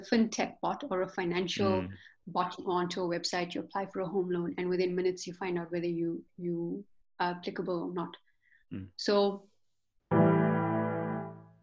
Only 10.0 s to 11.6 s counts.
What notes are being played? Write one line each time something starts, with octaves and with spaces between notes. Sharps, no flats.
A2 E3 G3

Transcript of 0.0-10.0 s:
fintech bot or a financial mm. bot. You go onto a website, you apply for a home loan, and within minutes you find out whether you you are applicable or not. Mm. So